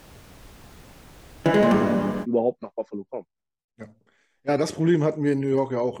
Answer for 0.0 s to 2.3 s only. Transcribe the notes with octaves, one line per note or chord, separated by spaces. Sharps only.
E3
G#3
A#2
G2